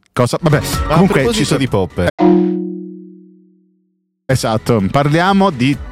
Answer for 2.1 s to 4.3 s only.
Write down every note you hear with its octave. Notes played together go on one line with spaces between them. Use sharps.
F#3 D#4 F4 F5 F#5